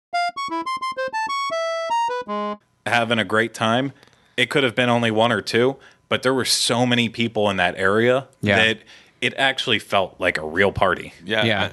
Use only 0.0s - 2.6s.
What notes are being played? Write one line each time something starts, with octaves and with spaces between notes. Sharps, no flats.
F5
C#6
E4
C6
C6
C5
A5
C#6
E5
A#5
B4
G#3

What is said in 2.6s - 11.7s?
having a great time. It could have been only one or two, but there were so many people in that area Yeah. that it actually felt like a real party. Yeah, Yeah.